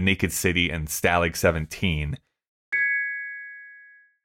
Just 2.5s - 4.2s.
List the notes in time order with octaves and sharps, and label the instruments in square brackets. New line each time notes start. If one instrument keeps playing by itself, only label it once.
[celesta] G#6 B6 C#7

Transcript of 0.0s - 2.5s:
Naked City, and Stalag 17.